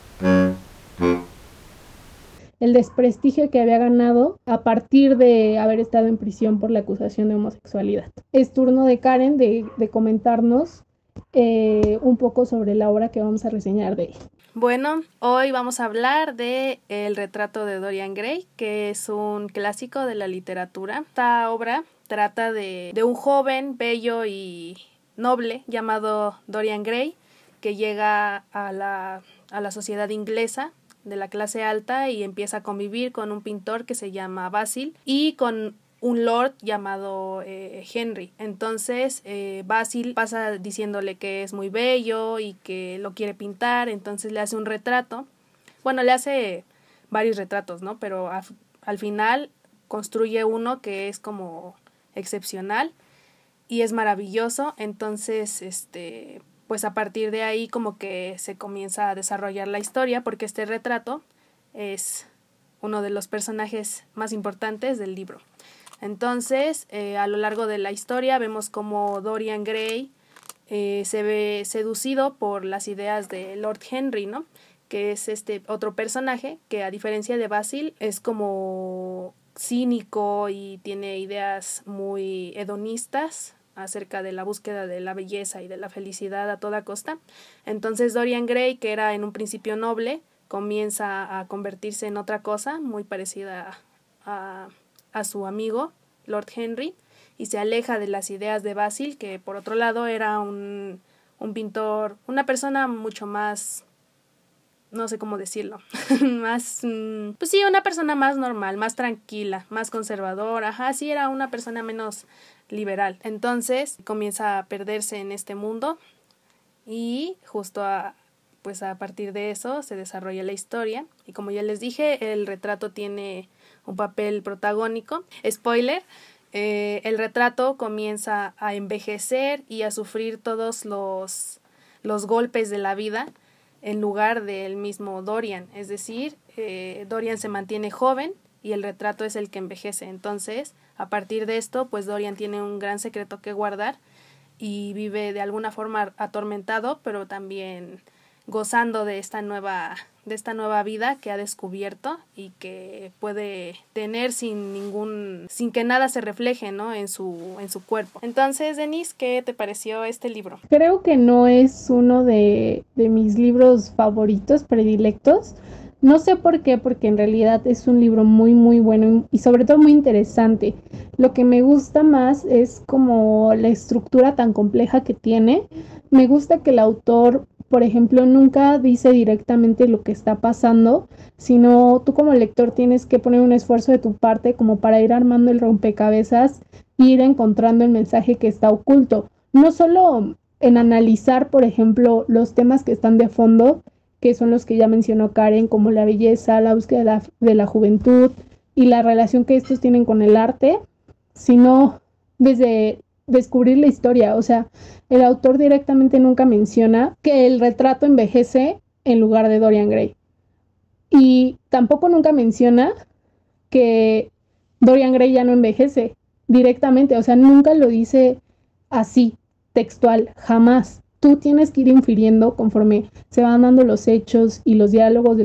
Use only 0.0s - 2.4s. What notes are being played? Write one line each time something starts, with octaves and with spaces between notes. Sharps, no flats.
F#2
F2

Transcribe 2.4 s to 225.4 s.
el desprestigio que había ganado a partir de haber estado en prisión por la acusación de homosexualidad. Es turno de Karen de, comentarnos eh, un poco sobre la obra que vamos a reseñar de él. Bueno, hoy vamos a hablar de El retrato de Dorian Gray, que es un clásico de la literatura. Esta obra trata de, de un joven bello y noble llamado Dorian Gray que llega a la, a la sociedad inglesa de la clase alta y empieza a convivir con un pintor que se llama Basil y con un lord llamado eh, Henry. Entonces eh, Basil pasa diciéndole que es muy bello y que lo quiere pintar, entonces le hace un retrato. Bueno, le hace varios retratos, ¿no? Pero al final construye uno que es como excepcional y es maravilloso. Entonces, este, pues a partir de ahí como que se comienza a desarrollar la historia porque este retrato es uno de los personajes más importantes del libro. Entonces, eh, a lo largo de la historia vemos como Dorian Gray eh, se ve seducido por las ideas de Lord Henry, ¿no? Que es este otro personaje que a diferencia de Basil es como cínico y tiene ideas muy hedonistas acerca de la búsqueda de la belleza y de la felicidad a toda costa. Entonces Dorian Gray, que era en un principio noble, comienza a convertirse en otra cosa muy parecida a a su amigo, Lord Henry, y se aleja de las ideas de Basil, que por otro lado era un, un pintor, una persona mucho más no sé cómo decirlo, más, mm, pues sí, una persona más normal, más tranquila, más conservadora, ajá, sí era una persona menos liberal. Entonces comienza a perderse en este mundo y justo a, pues a partir de eso se desarrolla la historia y como ya les dije, el retrato tiene un papel protagónico. Spoiler, eh, el retrato comienza a envejecer y a sufrir todos los, los golpes de la vida en lugar del mismo Dorian. Es decir, eh, Dorian se mantiene joven y el retrato es el que envejece. Entonces, a partir de esto, pues Dorian tiene un gran secreto que guardar y vive de alguna forma atormentado, pero también gozando de esta nueva de esta nueva vida que ha descubierto y que puede tener sin ningún sin que nada se refleje ¿no? en su en su cuerpo entonces Denise qué te pareció este libro creo que no es uno de, de mis libros favoritos predilectos no sé por qué, porque en realidad es un libro muy, muy bueno y sobre todo muy interesante. Lo que me gusta más es como la estructura tan compleja que tiene. Me gusta que el autor por ejemplo, nunca dice directamente lo que está pasando, sino tú como lector tienes que poner un esfuerzo de tu parte como para ir armando el rompecabezas e ir encontrando el mensaje que está oculto. No solo en analizar, por ejemplo, los temas que están de fondo, que son los que ya mencionó Karen, como la belleza, la búsqueda de la, de la juventud y la relación que estos tienen con el arte, sino desde descubrir la historia. O sea, el autor directamente nunca menciona que el retrato envejece en lugar de Dorian Gray. Y tampoco nunca menciona que Dorian Gray ya no envejece directamente. O sea, nunca lo dice así, textual, jamás. Tú tienes que ir infiriendo conforme se van dando los hechos y los diálogos de